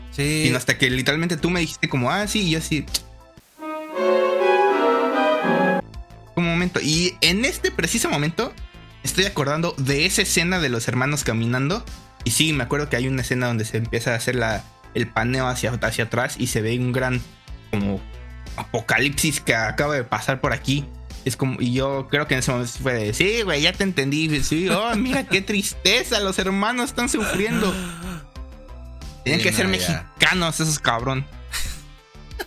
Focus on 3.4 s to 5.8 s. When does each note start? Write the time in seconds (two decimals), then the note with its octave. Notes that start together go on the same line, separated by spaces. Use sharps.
3.60 D#4
3.94 A3 F#4 C5 C#5
4.39 F#4 G4 B4 G#5
4.70 C4 D4 A#4 E5
5.10 D4 B4 D#5 G5
5.41 E3 F#3 A#3 C4 G4 G#5